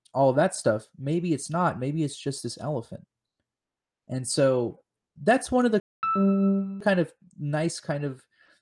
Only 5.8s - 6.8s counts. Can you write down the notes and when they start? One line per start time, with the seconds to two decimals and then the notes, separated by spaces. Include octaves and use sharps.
6.03 E6
6.15 G3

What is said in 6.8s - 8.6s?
kind of nice kind of